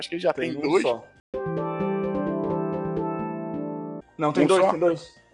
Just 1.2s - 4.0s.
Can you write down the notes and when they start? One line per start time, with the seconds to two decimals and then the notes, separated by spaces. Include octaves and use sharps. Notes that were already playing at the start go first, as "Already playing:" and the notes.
1.34 G4 C5
1.46 E3
1.57 A4 D5
1.80 G3 G4 C5
2.03 G4 C5
2.15 D4 C5
2.27 E4 A4
2.44 A4
2.49 E3 G4 C5
2.73 G4 C5
2.85 E3
2.96 E4 A4
3.19 A3
3.54 D4